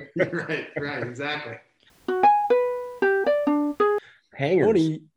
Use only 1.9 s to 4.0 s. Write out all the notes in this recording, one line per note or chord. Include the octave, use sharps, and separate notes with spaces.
F#4
G#5
B4
G4
D5
D4
G#4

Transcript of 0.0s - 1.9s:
right, right, exactly.